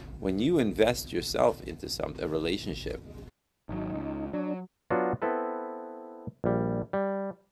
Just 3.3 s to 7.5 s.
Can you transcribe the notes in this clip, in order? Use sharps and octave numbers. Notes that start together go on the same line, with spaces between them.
G#1 F#3 D#4
C#2
F#3 D4
F#3 B3 D4 F4 F#4
B3 C4 E4 A4 B4
A#1 G3
G3